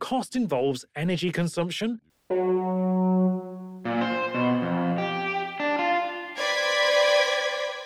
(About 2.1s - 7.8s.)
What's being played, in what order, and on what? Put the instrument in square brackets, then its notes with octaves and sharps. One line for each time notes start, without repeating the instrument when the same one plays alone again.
[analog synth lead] F#3
[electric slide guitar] A#2
C5
B2
F2
G4
D4
F4
[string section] B4 C5 D5 G5 G#6 B6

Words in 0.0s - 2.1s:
cost involves energy consumption,